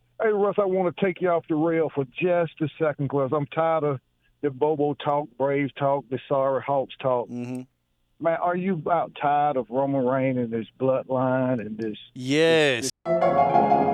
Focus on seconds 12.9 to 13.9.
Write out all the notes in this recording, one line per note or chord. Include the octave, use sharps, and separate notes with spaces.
F3 E5
C#5 F5
C#3
F5 G#5
G5
G#3 F5 G#5
F5 G#5
C#3